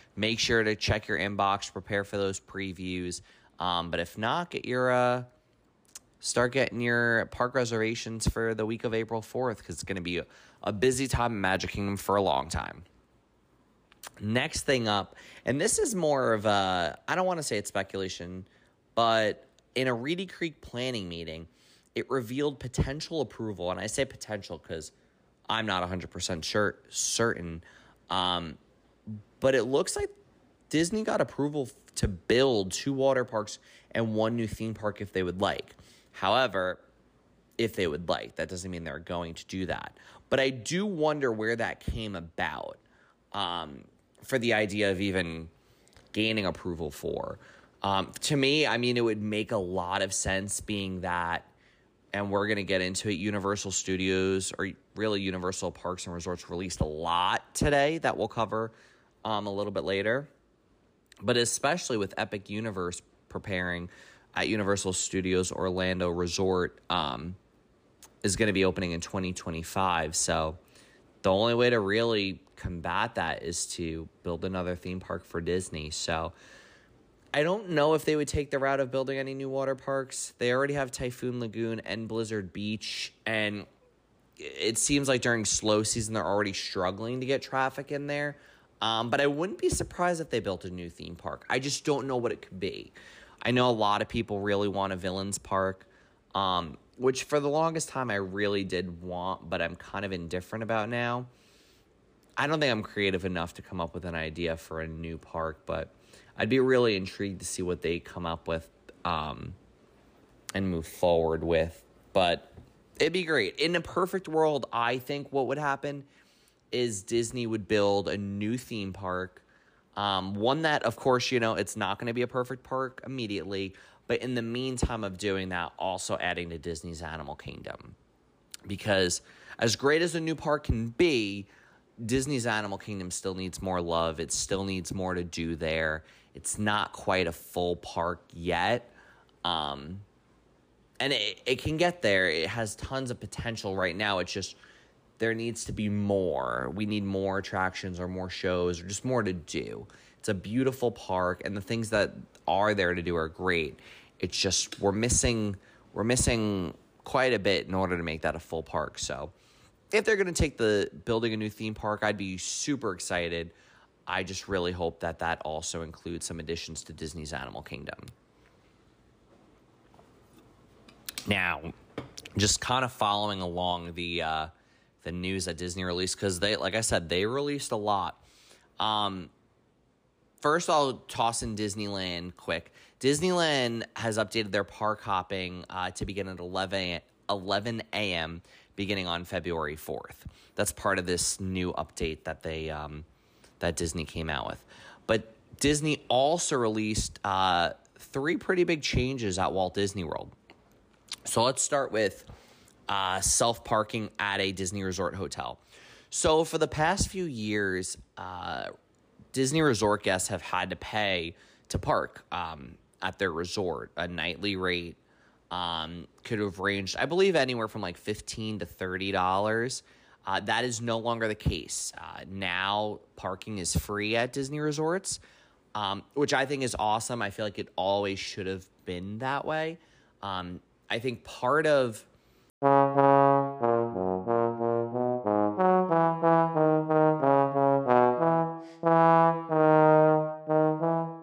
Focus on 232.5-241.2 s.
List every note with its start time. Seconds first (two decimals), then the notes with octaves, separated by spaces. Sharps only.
232.63 C#3
232.96 C#3
233.61 A#2
233.94 F#2
234.26 A#2
234.60 A#2
234.92 B2
235.25 G#2
235.58 F#3
235.90 E3
236.23 E3
236.55 D#3
236.88 D#3
237.21 C#3
237.54 C#3
237.86 B2
238.19 E3
238.84 E3
239.50 D#3
240.49 D#3
240.81 E3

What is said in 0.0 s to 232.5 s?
make sure to check your inbox, prepare for those previews. Um, but if not, get your uh, start getting your park reservations for the week of April 4th because it's going to be a, busy time in Magic Kingdom for a long time. Next thing up, and this is more of a, I don't want to say it's speculation, but in a Reedy Creek planning meeting, it revealed potential approval. And I say potential because I'm not 100% sure, certain. Um, but it looks like Disney got approval to build two water parks and one new theme park if they would like. However, if they would like, that doesn't mean they're going to do that. But I do wonder where that came about um, for the idea of even gaining approval for. Um, to me, I mean, it would make a lot of sense being that and we're going to get into it. Universal Studios, or really Universal Parks and Resorts, released a lot today that we'll cover um, a little bit later. But especially with Epic Universe preparing at Universal Studios Orlando Resort um, is going to be opening in 2025. So the only way to really combat that is to build another theme park for Disney. So I don't know if they would take the route of building any new water parks. They already have Typhoon Lagoon and Blizzard Beach, and it seems like during slow season they're already struggling to get traffic in there. Um, but I wouldn't be surprised if they built a new theme park. I just don't know what it could be. I know a lot of people really want a Villains Park, um, which for the longest time I really did want, but I'm kind of indifferent about now. I don't think I'm creative enough to come up with an idea for a new park, but I'd be really intrigued to see what they come up with um, and move forward with. But it'd be great. In a perfect world, I think what would happen is Disney would build a new theme park. Um, one that, of course, you know, it's not going to be a perfect park immediately, but in the meantime of doing that, also adding to Disney's Animal Kingdom. Because as great as a new park can be, Disney's Animal Kingdom still needs more love. It still needs more to do there. It's not quite a full park yet. Um, and it, it can get there. It has tons of potential right now. It's just there needs to be more. We need more attractions or more shows or just more to do. It's a beautiful park and the things that are there to do are great. It's just we're missing we're missing quite a bit in order to make that a full park. So if they're going to take the building a new theme park, I'd be super excited. I just really hope that that also includes some additions to Disney's Animal Kingdom. Now, just kind of following along the uh, the news that Disney released because they, like I said, they released a lot. Um, first, I'll toss in Disneyland quick. Disneyland has updated their park hopping uh, to begin at 11 11 a.m beginning on February 4th. That's part of this new update that they um, that Disney came out with. But Disney also released uh, three pretty big changes at Walt Disney World. So let's start with uh, self parking at a Disney Resort hotel. So for the past few years, uh, Disney Resort guests have had to pay to park um, at their resort a nightly rate um, could have ranged, I believe, anywhere from like fifteen to thirty dollars. Uh, that is no longer the case. Uh, now parking is free at Disney resorts, um, which I think is awesome. I feel like it always should have been that way. Um, I think part of